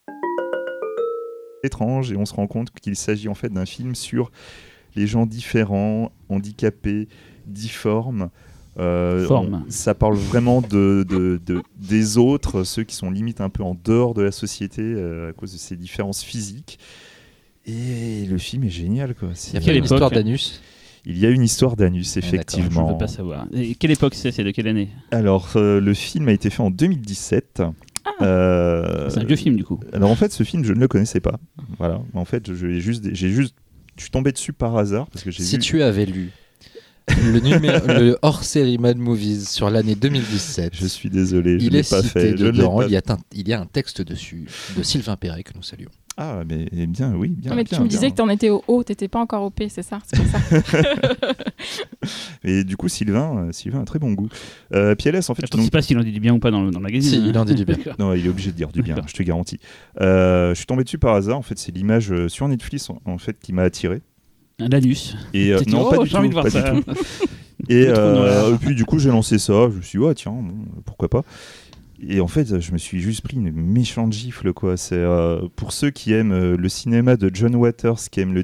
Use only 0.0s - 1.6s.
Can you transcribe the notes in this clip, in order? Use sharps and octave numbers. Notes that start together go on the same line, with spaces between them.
D4
F4
C5
C5
C5
A4
A#4 E6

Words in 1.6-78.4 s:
étranges. Et on se rend compte qu'il s'agit en fait d'un film sur les gens différents, handicapés, difformes. Euh, Forme. on- ça parle vraiment de, de- de- des autres, ceux qui sont limite un peu en dehors de la société euh, à cause de ces différences physiques. Et le film est génial. Quoi. C'est Il y a Quelle histoire d'anus? Il y a une histoire d'anus, Ah, d'accord, Je ne effectivement. veux pas savoir. Et quelle époque c'est C'est de quelle année Alors, euh, le film a été fait en 2017. Euh, C'est un vieux film du coup. Alors, en fait, ce film, je ne le connaissais pas. Voilà. En fait, je l'ai juste, j'ai juste, je suis tombé dessus par hasard parce que j'ai Si vu. tu avais lu le, numéro, le hors-série Mad Movies sur l'année 2017, Je suis désolé, je il l'ai est pas cité fait. Je ne dedans. pas Il y, a un, il y a un texte dessus de Sylvain Perret que nous saluons. Ah, mais eh bien, oui, bien. Non, mais bien, tu me bien. disais que t'en étais au haut, t'étais pas encore au P, c'est ça ça. Et du coup, Sylvain, euh, Sylvain a un très bon goût. Euh, en fait, Je ne sais pas s'il en dit du bien ou pas dans le, dans le magazine. Si, hein. il en dit du bien. Non, il est obligé de dire du bien, je te garantis. Euh, je suis tombé dessus par hasard. En fait, c'est l'image euh, sur Netflix en, en fait qui m'a attiré. Un Lanus. Et euh, non, oh, pas du envie tout, de voir pas ça. du tout. Et, euh, puis du coup, j'ai lancé ça. Je me suis dit, ouais, tiens, bon, pourquoi pas. Et en fait, je me suis juste pris une méchante gifle, quoi. C'est euh, pour ceux qui aiment euh, le cinéma de John Waters, qui aiment le